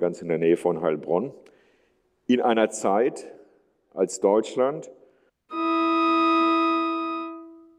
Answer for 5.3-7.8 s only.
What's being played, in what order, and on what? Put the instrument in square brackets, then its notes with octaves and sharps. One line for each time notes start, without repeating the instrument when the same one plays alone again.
[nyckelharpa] E4 D#6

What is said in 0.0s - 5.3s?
ganz in der Nähe von Heilbronn, in einer Zeit, als Deutschland